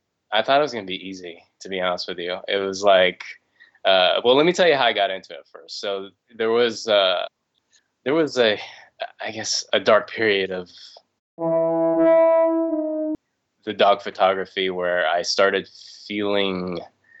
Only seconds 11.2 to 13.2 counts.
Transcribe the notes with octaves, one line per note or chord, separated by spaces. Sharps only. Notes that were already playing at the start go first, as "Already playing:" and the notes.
E3
E4
D#4